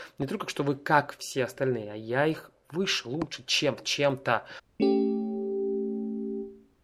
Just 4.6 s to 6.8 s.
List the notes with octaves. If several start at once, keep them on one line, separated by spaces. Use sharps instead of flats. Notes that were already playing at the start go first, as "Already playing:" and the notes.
A3 C#4 G4